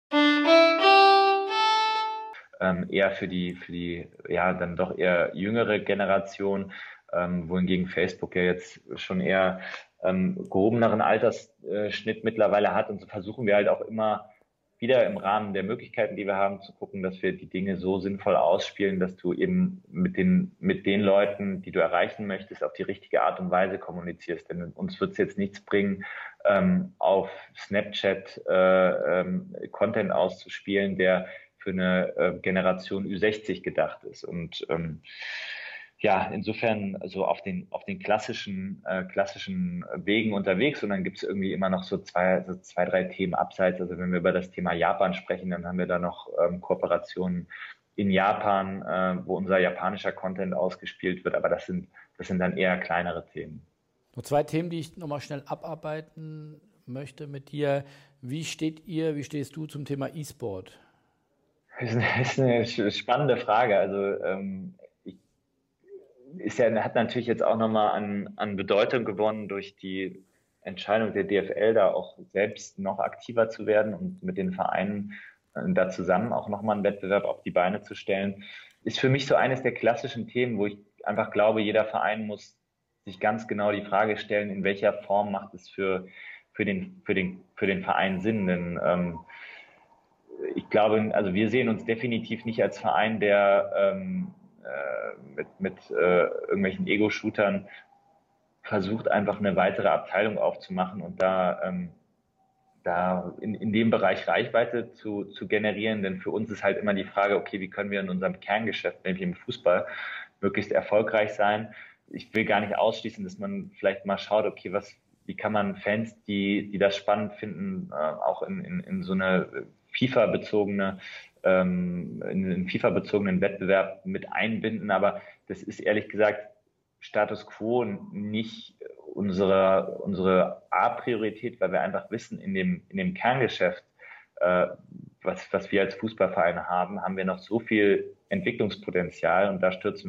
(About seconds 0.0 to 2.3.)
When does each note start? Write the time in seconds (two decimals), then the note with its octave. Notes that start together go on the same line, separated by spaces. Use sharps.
0.13 D4
0.46 E4
0.80 G4
1.49 A4